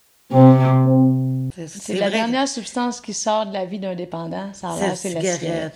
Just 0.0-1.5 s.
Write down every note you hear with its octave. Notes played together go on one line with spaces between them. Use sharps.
C3 C4
C4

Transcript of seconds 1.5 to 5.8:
C'est la vrai que dernière substance qui sort de la vie d'un dépendant. Ça a C'est la cigarette.